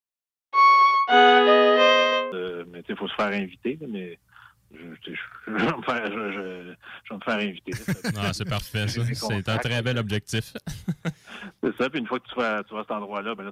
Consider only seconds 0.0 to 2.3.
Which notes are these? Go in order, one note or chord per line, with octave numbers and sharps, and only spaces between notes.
C#6
B3 G#4 F#5
D#5
C5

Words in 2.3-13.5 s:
Euh, mais tu sais, il faut se faire inviter, là, mais je, je, je vais me faire, je, je- vais me faire inviter. Ah, c'est parfait, ça. C'est un très bel objectif. C'est ça, puis une fois que tu vas, tu vas à cet endroit-là, ben là,